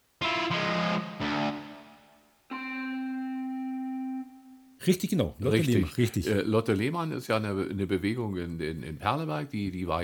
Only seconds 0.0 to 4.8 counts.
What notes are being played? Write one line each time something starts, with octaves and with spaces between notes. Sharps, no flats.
E4 F4
F3 G#3
D2
C4 C6